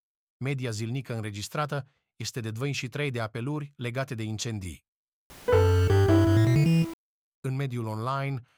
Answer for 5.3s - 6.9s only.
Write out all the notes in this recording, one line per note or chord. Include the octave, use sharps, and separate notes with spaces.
B4
F#2 A4
G2 G4
G2 E4
G2
A2
B2
D3
E3